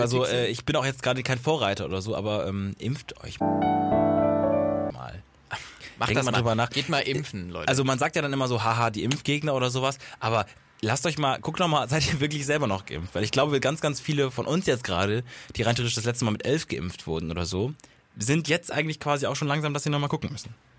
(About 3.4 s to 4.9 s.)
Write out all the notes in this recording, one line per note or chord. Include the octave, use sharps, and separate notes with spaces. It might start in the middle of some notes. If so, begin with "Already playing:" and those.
Already playing: G2 E3 A3 D4 G5
F#5
G2 E3 A3 D4 E5
E5
D5
C#5
D5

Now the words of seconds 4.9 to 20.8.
mal. Macht denkt das mal mal. drüber nach. Geht mal impfen, Leute. Also man sagt ja dann immer so, haha, die Impfgegner oder sowas, aber lasst euch mal, guckt noch mal, seid ihr wirklich selber noch geimpft? Weil ich glaube, ganz, ganz viele von uns jetzt gerade, die rein theoretisch das letzte Mal mit elf geimpft wurden oder so, sind jetzt eigentlich quasi auch schon langsam, dass sie noch mal gucken müssen.